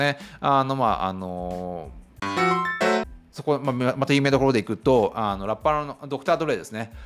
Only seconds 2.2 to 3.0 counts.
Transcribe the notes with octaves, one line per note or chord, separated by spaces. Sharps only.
G2
F3 F#4 E6 C#7
C6
A6
F#3 A3 F#4 C5 E5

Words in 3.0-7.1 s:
そこ、まあ、また有名どころでいくと、あのラッパーのドクター・ドレイですね。